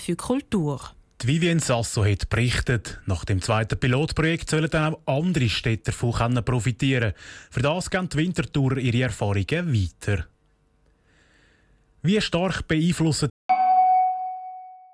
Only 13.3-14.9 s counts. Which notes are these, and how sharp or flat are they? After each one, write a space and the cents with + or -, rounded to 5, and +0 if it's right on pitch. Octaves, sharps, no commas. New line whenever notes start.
F#5 +5